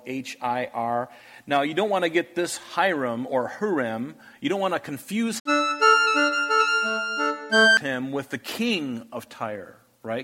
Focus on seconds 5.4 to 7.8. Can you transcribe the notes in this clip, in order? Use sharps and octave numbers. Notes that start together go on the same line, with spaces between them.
D4 E6
A4 F6
E6
D4 F6
F6
A4 F6
E6
F6
A3
D4 A4
A3 G6